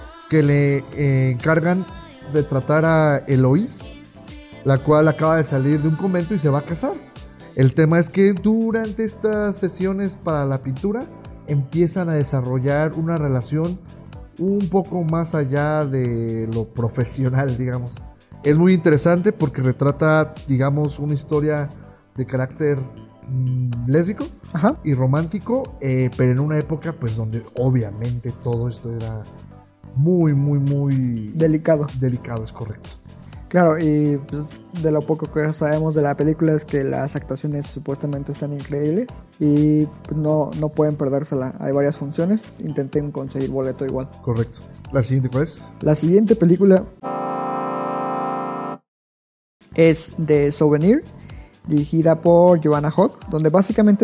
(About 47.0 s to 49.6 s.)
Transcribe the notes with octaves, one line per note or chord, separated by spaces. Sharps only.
D3 F3 G3 A#3 C4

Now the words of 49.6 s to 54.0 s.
es The Souvenir, dirigida por Joanna Hawk, donde básicamente